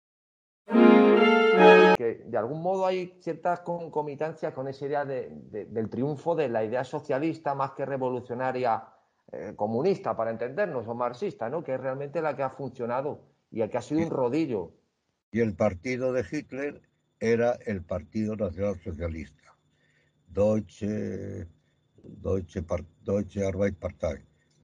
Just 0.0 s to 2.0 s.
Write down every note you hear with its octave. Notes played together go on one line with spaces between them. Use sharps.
G#3 A#3 C4 F4
A4 F5
F#3 D#4 A4 G#5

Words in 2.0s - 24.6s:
que de algún modo hay ciertas concomitancias con esa idea del triunfo de la idea socialista más que revolucionaria eh, comunista, para entendernos, o marxista, ¿no? que es realmente la que ha funcionado y el que ha sido un rodillo. Y el partido de Hitler era el Partido Nacional Socialista, Deutsche, Deutsche, Deutsche Partei,